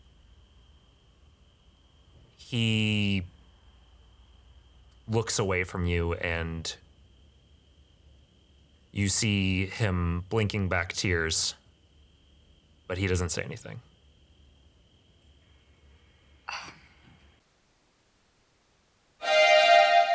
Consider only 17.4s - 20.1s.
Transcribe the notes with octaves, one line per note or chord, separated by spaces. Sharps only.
D#5 F5 G5